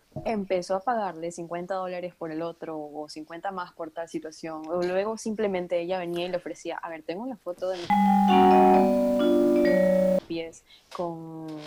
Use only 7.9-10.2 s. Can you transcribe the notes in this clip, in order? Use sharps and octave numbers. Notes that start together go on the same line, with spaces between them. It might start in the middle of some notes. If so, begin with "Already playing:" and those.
Already playing: G3 G#5
G5
A#3 C#4 F#4 F#5
D#5
B3 D5
D4 F4
D5
F#3 C#5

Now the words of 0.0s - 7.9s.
Empezó a pagarle 50 dólares por el otro o 50 más por tal situación. O luego simplemente ella venía y le ofrecía, a ver, tengo una foto de mis